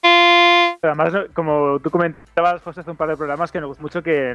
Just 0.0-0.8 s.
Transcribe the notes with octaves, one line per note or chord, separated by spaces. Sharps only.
F4